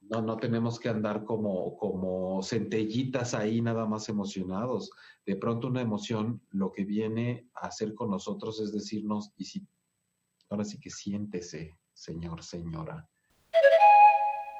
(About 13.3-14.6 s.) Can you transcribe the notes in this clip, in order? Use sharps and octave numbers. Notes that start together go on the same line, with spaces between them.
E5
C#5
E5
G#5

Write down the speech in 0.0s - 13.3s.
No, no tenemos que andar como, como centellitas ahí nada más emocionados de pronto una emoción lo que viene a hacer con nosotros es decirnos, y si, ahora sí que siéntese, señor, señora,